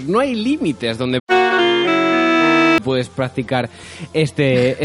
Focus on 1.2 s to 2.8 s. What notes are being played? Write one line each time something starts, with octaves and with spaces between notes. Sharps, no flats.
A#3 F#4
F#4
C#3 F4
F#3 E4
B3
D#3